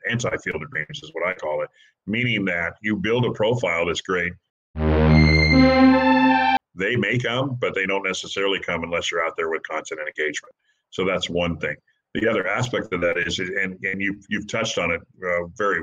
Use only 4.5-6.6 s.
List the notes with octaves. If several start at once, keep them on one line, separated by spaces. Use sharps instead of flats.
D#2
C7
C4
A5
G5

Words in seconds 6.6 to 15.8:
They may come, but they don't necessarily come unless you're out there with content and engagement. So that's one thing. The other aspect of that is, and and you you've touched on it uh, very